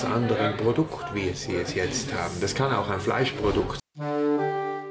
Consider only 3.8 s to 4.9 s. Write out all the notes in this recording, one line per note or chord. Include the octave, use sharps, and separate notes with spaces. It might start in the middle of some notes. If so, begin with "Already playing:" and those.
D3
G4